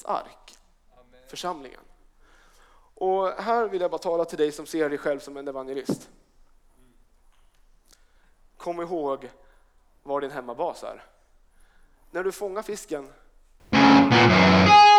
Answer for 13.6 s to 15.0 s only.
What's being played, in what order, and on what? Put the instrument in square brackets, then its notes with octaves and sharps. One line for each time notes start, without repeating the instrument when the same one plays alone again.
[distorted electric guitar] D2 C#3
A#2 B3
F#2 E3
G#4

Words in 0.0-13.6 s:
ark, församlingen. Och här vill jag bara tala till dig som ser dig själv som en evangelist. Kom ihåg var din hemmabas är. När du fångar fisken